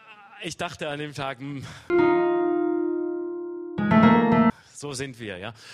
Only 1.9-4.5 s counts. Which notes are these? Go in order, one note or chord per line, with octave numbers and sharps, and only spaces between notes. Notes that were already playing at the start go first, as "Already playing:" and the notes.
Already playing: F4
D#4
G#3
A3
A#3
A3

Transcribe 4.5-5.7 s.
so sind wir, ja.